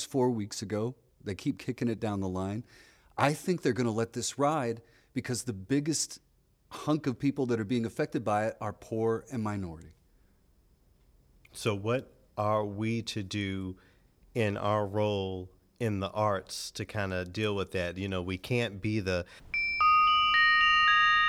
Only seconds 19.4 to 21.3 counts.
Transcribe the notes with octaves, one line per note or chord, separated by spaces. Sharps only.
D7
D#6
F#7
A#6
F7
G#6